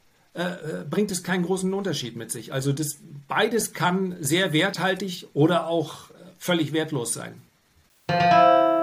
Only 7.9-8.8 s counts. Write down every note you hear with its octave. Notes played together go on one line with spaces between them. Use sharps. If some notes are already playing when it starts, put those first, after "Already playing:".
F3
F3
E4